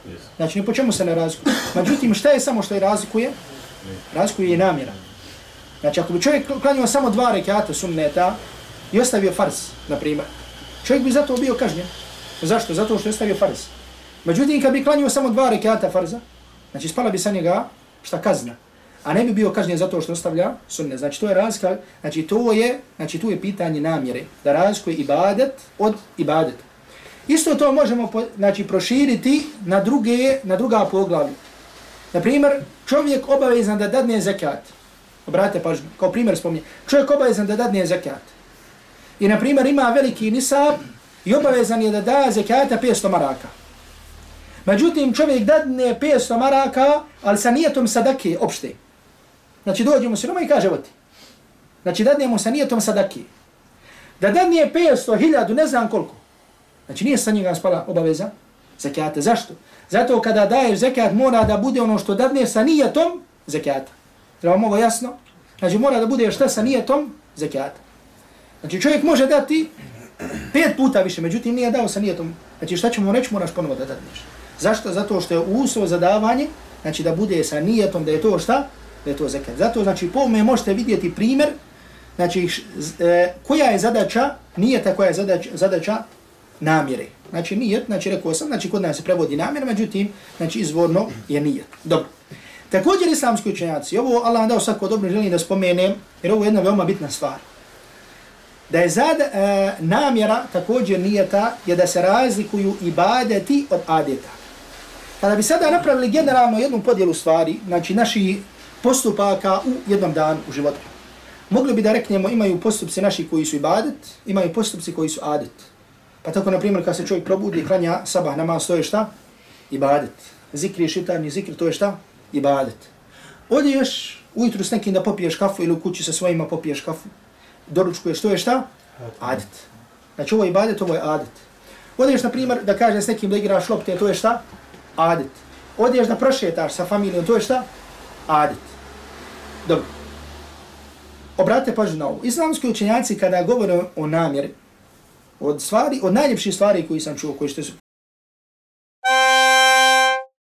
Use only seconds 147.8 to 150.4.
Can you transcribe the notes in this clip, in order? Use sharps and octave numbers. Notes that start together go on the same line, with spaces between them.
C5 G5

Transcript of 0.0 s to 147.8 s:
Znači, ni po čemu se ne razlikuje. Međutim, šta je samo što je razlikuje? Razlikuje je namjera. Znači, ako bi čovjek klanio samo dva rekata sunneta i ostavio fars, na primjer, čovjek bi zato bio kažnjen. Zašto? Zato što je ostavio fars. Međutim, kad bi klanio samo dva rekata farza, znači, spala bi sa njega šta kazna. A ne bi bio kažnjen zato što ostavlja sunne. Znači, to je razlika, znači, to je, znači, tu je pitanje namjere. Da razlikuje ibadet od ibadeta. Isto to možemo znači, proširiti na druge, na druga poglavlja. Na primjer, čovjek obavezan da dadne zekat. Obratite pažnju, kao primjer spominje. Čovjek obavezan da dadne zekat. I na primjer ima veliki nisab i obavezan je da da zekata 500 maraka. Međutim, čovjek dadne 500 maraka, ali sa nijetom sadake opšte. Znači dođemo se i kaže, evo ti. Znači dadnemo sa nijetom sadake. Da dadne 500, 1000, ne znam koliko. Znači nije sa njega spala obaveza zekijata. Zašto? Zato kada daješ zekijat mora da bude ono što dadne sa nijetom zekijata. Treba mogo jasno? Znači mora da bude šta sa nijetom zekijata. Znači čovjek može dati pet puta više, međutim nije dao sa nijetom. Znači šta ćemo reći, moraš ponovo da dadneš. Zašto? Zato što je uslov za davanje, znači da bude sa nijetom, da je to šta? Da je to zekijat. Zato znači po me možete vidjeti primjer, znači e, koja je zadaća, nijeta koja je zadaća, zadaća namjere. Znači nijet, znači rekao sam, znači kod nas se prevodi namjer, međutim, znači izvorno je nijet. Dobro. Također islamski učenjaci, ovo Allah vam dao svako dobro želim da spomenem, jer ovo je jedna veoma bitna stvar. Da je zad, e, namjera također nijeta je da se razlikuju ibadeti od adeta. Kada bi sada napravili generalno jednu podjelu stvari, znači naši postupaka u jednom danu u životu, mogli bi da reknemo imaju postupci naši koji su ibadet, imaju postupci koji su adet. Pa tako, na primjer, kad se čovjek probudi i klanja sabah namaz, to je šta? Ibadet. Zikri je šitarni zikr, to je šta? Ibadet. Odiješ ujutru s nekim da popiješ kafu ili u kući sa svojima popiješ kafu. Doručkuješ, to je šta? Adet. Znači ovo je ibadet, ovo je adet. Odiješ, na primjer, da kažeš s nekim da igraš lopte, to je šta? Adet. Odiješ da prošetaš sa familijom, to je šta? Adet. Dobro. Obratite pažnju na ovo. Islamski učenjaci kada govore o namjeri, od stvari, od najljepših stvari koji sam čuo, koji, što,